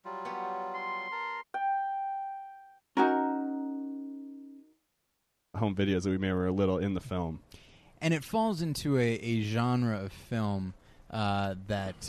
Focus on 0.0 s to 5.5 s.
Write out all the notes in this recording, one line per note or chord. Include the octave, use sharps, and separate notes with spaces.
F#3 G3 F4
B3 G4 C#5
C6
A#4 A5 A#5
G5
C#4 D#4 F#4 A#4 G#5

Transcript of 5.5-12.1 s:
home videos that we made when we were little in the film. and it falls into a, a genre of film uh, that